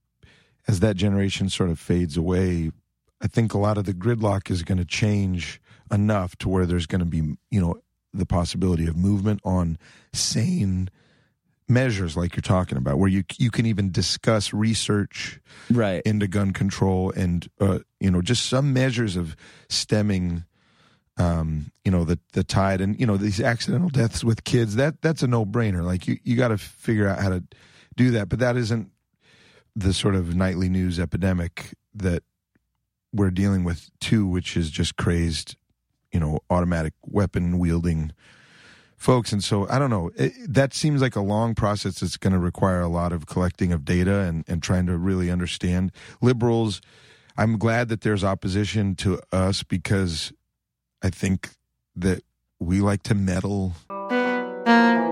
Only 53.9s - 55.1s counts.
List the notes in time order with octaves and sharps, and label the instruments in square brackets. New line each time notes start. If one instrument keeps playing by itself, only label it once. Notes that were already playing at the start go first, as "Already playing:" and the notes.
Already playing: [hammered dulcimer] G3
[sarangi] B3
[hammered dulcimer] F#3
[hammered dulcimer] F3 [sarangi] A#3
[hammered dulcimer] E3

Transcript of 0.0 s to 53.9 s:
as that generation sort of fades away, I think a lot of the gridlock is going to change enough to where there's going to be, you know, the possibility of movement on sane measures like you're talking about, where you you can even discuss research Right. into gun control and uh, you know just some measures of stemming um you know the the tide and you know these accidental deaths with kids that that's a no-brainer like you you got to figure out how to do that but that isn't the sort of nightly news epidemic that we're dealing with too which is just crazed you know automatic weapon wielding folks and so i don't know it, that seems like a long process that's going to require a lot of collecting of data and, and trying to really understand. Liberals i'm glad that there's opposition to us because i think that we like to meddle